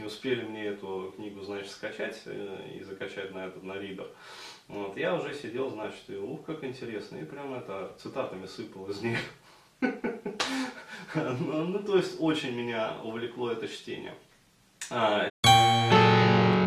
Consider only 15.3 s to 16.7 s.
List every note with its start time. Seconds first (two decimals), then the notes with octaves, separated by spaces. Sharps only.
15.44 A#2 G5 C#6
15.92 F#3 G#4 A4